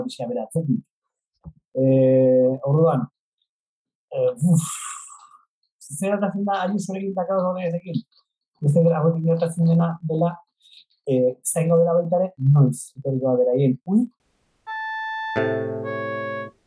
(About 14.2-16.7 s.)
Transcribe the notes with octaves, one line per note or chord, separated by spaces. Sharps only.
A5
A2 C3 A3
C#5